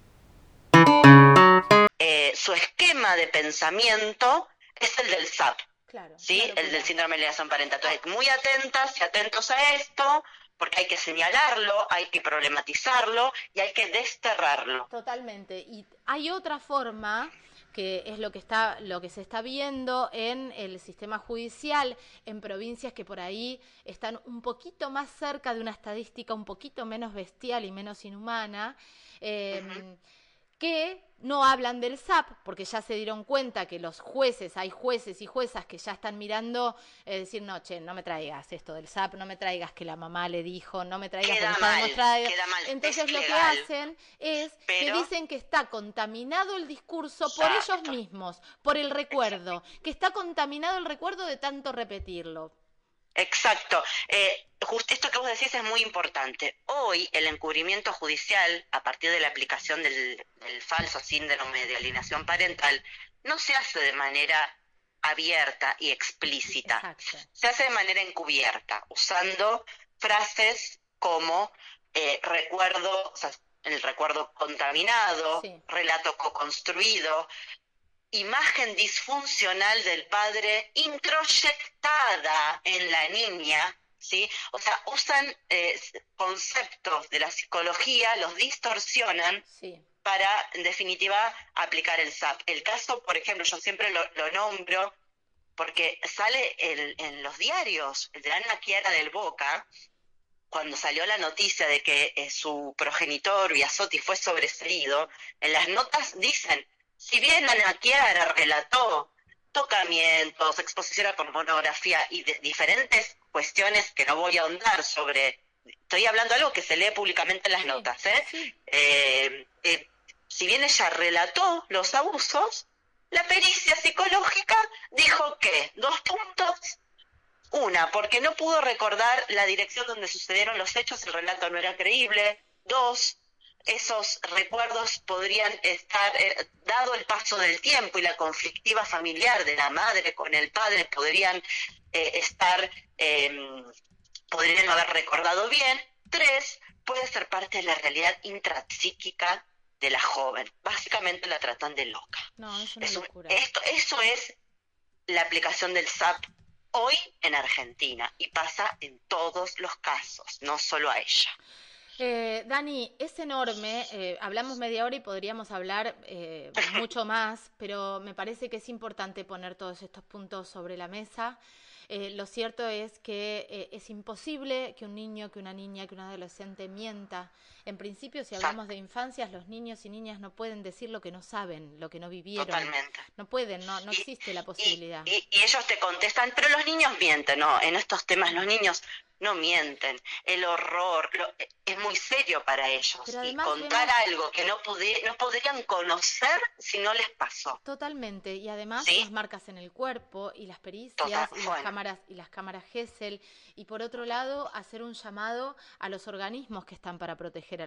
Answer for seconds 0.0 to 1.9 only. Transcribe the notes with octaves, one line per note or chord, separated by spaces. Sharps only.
E3
D4
C#3
F#3
G#3